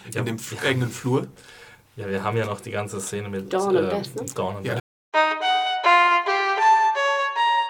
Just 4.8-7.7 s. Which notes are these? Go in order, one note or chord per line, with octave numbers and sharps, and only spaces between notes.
D#4
F#5
F4
G4
A5
C#5
A#5